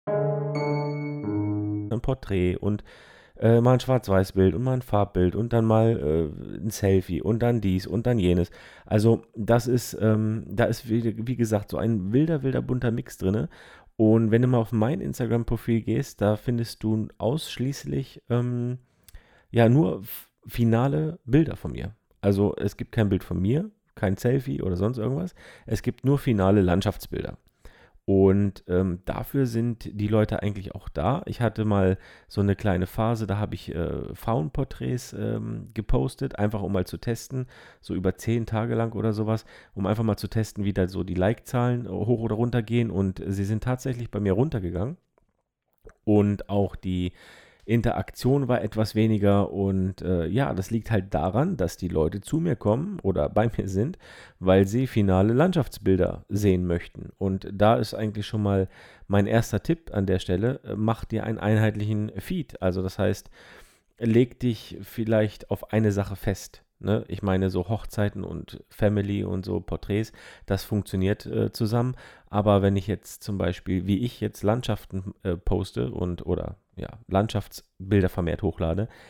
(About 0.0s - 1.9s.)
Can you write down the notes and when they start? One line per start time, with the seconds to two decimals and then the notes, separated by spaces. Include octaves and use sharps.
0.07 D3 G#3
0.55 D3 D4 C#7
1.23 G#2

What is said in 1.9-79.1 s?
ein Porträt und äh, mal ein Schwarz-Weiß-Bild und mal ein Farbbild und dann mal äh, ein Selfie und dann dies und dann jenes. Also das ist, ähm, da ist wie, wie, gesagt so ein wilder, wilder bunter Mix drin. Und wenn du mal auf mein Instagram-Profil gehst, da findest du ausschließlich ähm, ja nur finale Bilder von mir. Also es gibt kein Bild von mir, kein Selfie oder sonst irgendwas. Es gibt nur finale Landschaftsbilder. Und ähm, dafür sind die Leute eigentlich auch da. Ich hatte mal so eine kleine Phase, da habe ich äh, Faunporträts ähm, gepostet, einfach um mal zu testen, so über zehn Tage lang oder sowas, um einfach mal zu testen, wie da so die Like-Zahlen hoch oder runter gehen. Und sie sind tatsächlich bei mir runtergegangen. Und auch die Interaktion war etwas weniger und äh, ja, das liegt halt daran, dass die Leute zu mir kommen oder bei mir sind, weil sie finale Landschaftsbilder sehen möchten. Und da ist eigentlich schon mal mein erster Tipp an der Stelle, äh, mach dir einen einheitlichen Feed. Also das heißt, leg dich vielleicht auf eine Sache fest. Ne? Ich meine, so Hochzeiten und Family und so Porträts, das funktioniert äh, zusammen. Aber wenn ich jetzt zum Beispiel, wie ich jetzt Landschaften äh, poste und oder ja, Landschaftsbilder vermehrt hochlade,